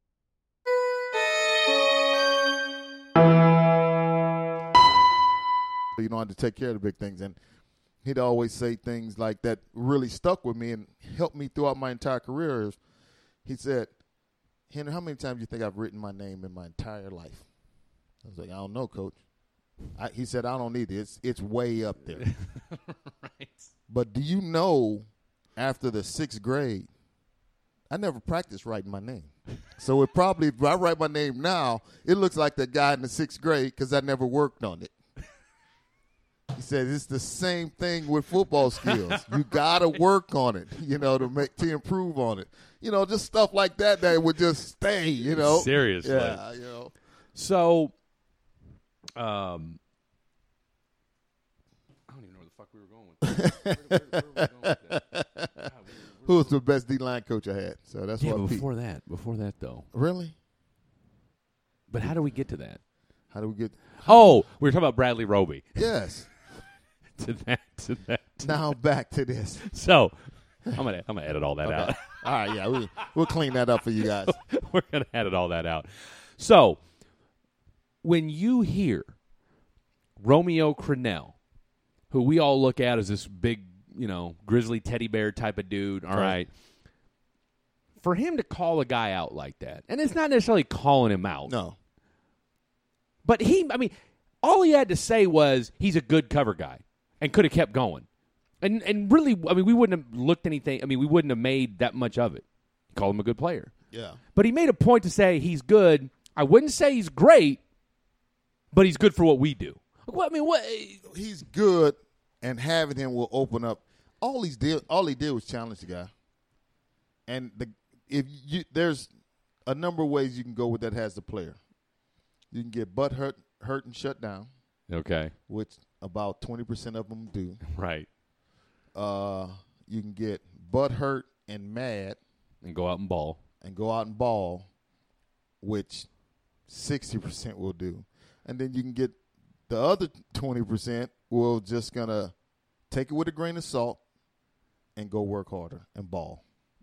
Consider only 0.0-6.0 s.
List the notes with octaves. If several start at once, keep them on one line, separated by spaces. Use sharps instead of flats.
B4
A4 D#5
C#4
G6
E3
B5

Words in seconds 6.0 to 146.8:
you don't have to take care of the big things. And he'd always say things like that really stuck with me and helped me throughout my entire career. He said, "Henry, how many times do you think I've written my name in my entire life?" I was like, "I don't know, Coach." I, he said, "I don't need it. It's it's way up there." right. But do you know, after the sixth grade, I never practiced writing my name. So it probably, if I write my name now, it looks like the guy in the sixth grade because I never worked on it. He said it's the same thing with football skills. you gotta work on it, you know, to make to improve on it. You know, just stuff like that that would just stay. You know, Seriously. yeah, you know. So, um, I don't even know where the fuck we were going with Who was the best D line coach I had? So that's Yeah, what but Pete. before that, before that though. Really? But how do we get to that? How do we get? Oh, we were talking about Bradley Roby. Yes. to that, to that. Now back to this. So, I'm gonna I'm gonna edit all that Okay. out. All right, yeah, we, we'll clean that up for you guys. We're going to edit all that out. So, when you hear Romeo Crennel, who we all look at as this big, you know, grizzly teddy bear type of dude, all Right. right, for him to call a guy out like that, and it's not necessarily calling him out, No. but he, I mean, all he had to say was he's a good cover guy and could have kept going. And and really, I mean, we wouldn't have looked anything. I mean, we wouldn't have made that much of it. Call him a good player. Yeah. But he made a point to say he's good. I wouldn't say he's great, but he's good for what we do. Well, I mean, what? Eh, he's good, and having him will open up. All he's did, all he did was challenge the guy. And the if you there's a number of ways you can go with that has the player. You can get butt hurt, hurt and shut down, Okay, which about twenty percent of them do. right. Uh, you can get butt hurt and mad And go out and ball. and go out and ball, which sixty percent will do, and then you can get the other twenty percent will just gonna take it with a grain of salt and go work harder and ball.